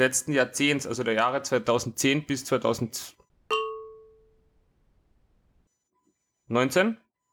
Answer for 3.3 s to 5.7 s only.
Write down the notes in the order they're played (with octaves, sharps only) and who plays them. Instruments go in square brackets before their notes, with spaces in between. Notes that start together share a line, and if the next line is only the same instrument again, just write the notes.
[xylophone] A4 C#6 F7